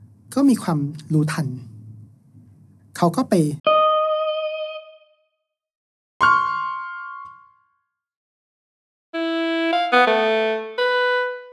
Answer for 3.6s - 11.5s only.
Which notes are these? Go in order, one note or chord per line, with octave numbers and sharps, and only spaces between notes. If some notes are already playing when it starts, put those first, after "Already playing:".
D#5
C6 C#6 F6
E4
F5
B3
A3
B4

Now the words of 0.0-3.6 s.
ก็มีความรู้ทันเขาก็ไป